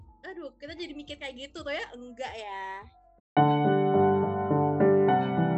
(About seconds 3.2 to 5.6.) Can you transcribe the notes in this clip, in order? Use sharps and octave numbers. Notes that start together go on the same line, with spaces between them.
D3 F#5
G3
G2
G2
D3
G3
C3 F#5
E3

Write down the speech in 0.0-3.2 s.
aduh kita jadi mikir kayak gitu tuh ya enggak ya